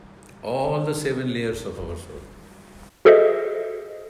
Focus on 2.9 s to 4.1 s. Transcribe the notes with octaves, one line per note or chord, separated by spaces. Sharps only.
F#4 G#4 A4 C5 D#5 E5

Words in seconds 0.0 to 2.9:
all the seven layers of our soul.